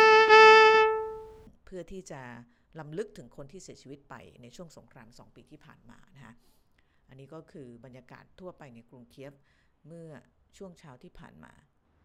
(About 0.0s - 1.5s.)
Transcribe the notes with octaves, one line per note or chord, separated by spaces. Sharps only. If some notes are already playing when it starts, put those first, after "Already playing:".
Already playing: A4
A4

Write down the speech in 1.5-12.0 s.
เพื่อที่จะล้ำลึกถึงคนที่เสียชีวิตไปในช่วงสงครามสองปีที่ผ่านมานะคะอันนี้ก็คือบรรยากาศทั่วไปในกรุงเคียฟเมื่อช่วงเช้าที่ผ่านมา